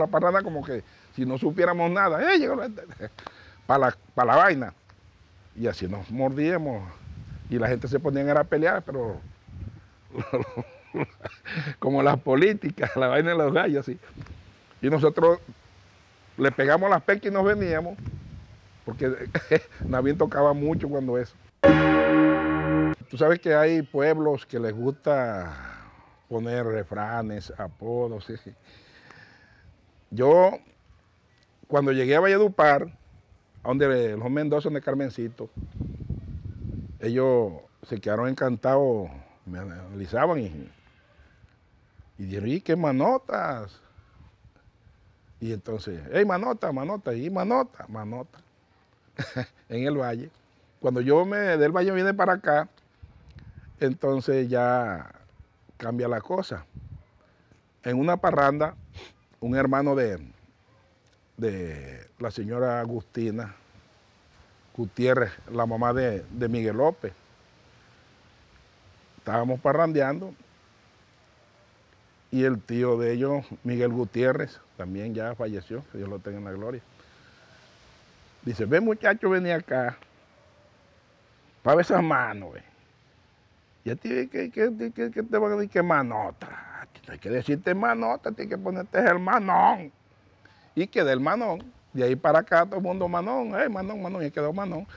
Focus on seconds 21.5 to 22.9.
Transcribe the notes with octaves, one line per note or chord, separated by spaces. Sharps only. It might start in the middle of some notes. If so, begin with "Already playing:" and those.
D#2 D#3 C#5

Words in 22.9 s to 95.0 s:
Tú sabes que hay pueblos que les gusta poner refranes, apodos. Yo, cuando llegué a Valledupar, donde los Mendoza, de Carmencito, ellos se quedaron encantados, me analizaban y, y dijeron, ¿y qué manotas? Y entonces, hey, manota, manota, y manota, manota, en el valle. Cuando yo me del valle viene para acá, entonces ya cambia la cosa. En una parranda, un hermano de, de la señora Agustina Gutiérrez, la mamá de, de Miguel López, estábamos parrandeando y el tío de ellos, Miguel Gutiérrez, también ya falleció, que Dios lo tenga en la gloria. Dice, ve muchacho, vení acá, para esas manos, ve. Y a ti, ¿qué, te van a decir? ¿Qué manota? No hay que decirte manota, tienes que ponerte el manón. Y quedé el manón. De ahí para acá todo el mundo manón, eh, manón, manón, y quedó manón.